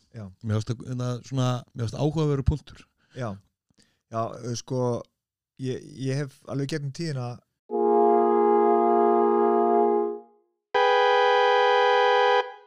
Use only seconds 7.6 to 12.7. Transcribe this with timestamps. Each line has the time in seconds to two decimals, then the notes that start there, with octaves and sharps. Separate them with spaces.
7.72 A#3 F4 G#4
10.75 G#4 B4 G5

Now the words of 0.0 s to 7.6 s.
Mér varst að, hérna, svona, áhugaveru punktur. Já, já uh, sko ég, ég hef alveg gegnum tíðina